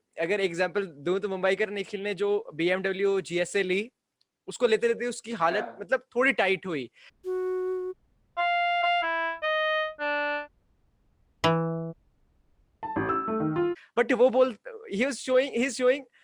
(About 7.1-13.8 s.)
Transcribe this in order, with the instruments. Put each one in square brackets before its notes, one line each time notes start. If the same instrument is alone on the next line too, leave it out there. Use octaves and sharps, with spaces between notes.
[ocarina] F#4
[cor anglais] F5
F5
E4
D#5
D4
[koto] E3
[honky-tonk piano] A5
A1
E6
A3
D#3
F4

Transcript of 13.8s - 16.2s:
बट वो बोल he was showing he is showing